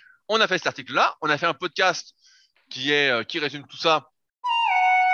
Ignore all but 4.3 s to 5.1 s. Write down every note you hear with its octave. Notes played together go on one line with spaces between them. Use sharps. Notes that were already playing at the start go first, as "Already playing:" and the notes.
B5
A#5
F#5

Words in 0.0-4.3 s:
On a fait cet article-là. On a fait un podcast qui est euh, qui résume tout ça